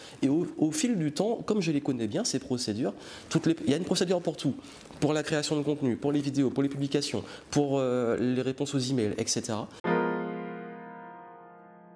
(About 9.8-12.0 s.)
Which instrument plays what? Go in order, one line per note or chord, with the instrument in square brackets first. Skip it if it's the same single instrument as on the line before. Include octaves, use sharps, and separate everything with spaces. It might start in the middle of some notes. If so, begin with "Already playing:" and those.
[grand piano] F3 G#3 B3 F4 A#4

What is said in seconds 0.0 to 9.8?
et au, fil du temps, comme je les connais bien, ces procédures, il y a une procédure pour tout, pour la création de contenu, pour les vidéos, pour les publications, pour euh, les réponses aux emails, etc.